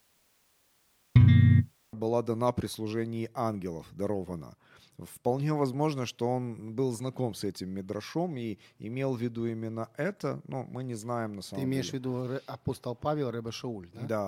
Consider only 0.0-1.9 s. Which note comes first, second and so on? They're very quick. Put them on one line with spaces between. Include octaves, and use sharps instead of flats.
B2 G2 D#3 A#3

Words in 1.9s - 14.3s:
была дана при служении ангелов, дарована. Вполне возможно, что он был знаком с этим Мидрашом и имел в виду именно это, но мы не знаем на самом Ты имеешь в деле. виду Ре- апостол Павел Ребе Шауль, да? Да,